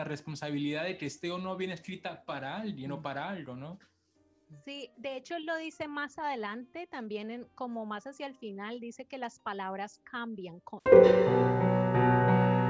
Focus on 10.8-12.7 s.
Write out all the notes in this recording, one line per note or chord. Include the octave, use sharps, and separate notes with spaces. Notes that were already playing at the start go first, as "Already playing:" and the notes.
C5
F#3 G4 B4
B2
F#3
B2
F#3